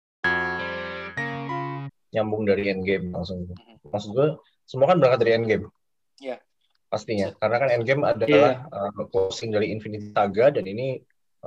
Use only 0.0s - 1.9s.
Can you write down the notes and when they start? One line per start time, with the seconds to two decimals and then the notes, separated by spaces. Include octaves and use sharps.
0.24 F2 F#4 G#6
0.59 G3 C5
1.17 C#3 A#3 A#6
1.49 F4 B5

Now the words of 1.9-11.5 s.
nyambung dari Endgame langsung. Maksud gue semua kan berangkat dari Endgame. Iya. Pastinya karena kan Endgame adalah eh, closing dari Infinity Saga dan ini